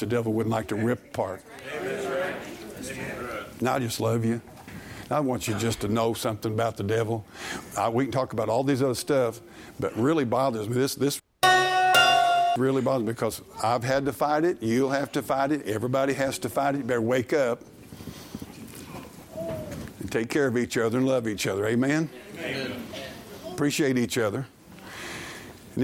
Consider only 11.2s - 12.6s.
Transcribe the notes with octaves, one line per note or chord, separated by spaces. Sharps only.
F#4
F5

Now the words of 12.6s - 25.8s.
really bothers me because I've had to fight it. You'll have to fight it. Everybody has to fight it. You better wake up and take care of each other and love each other. Amen. Amen. Appreciate each other. And